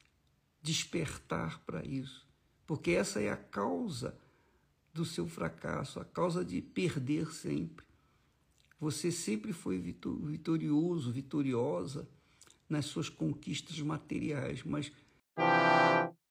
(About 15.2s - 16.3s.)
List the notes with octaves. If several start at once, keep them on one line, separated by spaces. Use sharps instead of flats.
C3 E3 F3 D4 G4 G5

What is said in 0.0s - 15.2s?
despertar para isso, porque essa é a causa do seu fracasso, a causa de perder sempre. Você sempre foi vitorioso, vitoriosa nas suas conquistas materiais, mas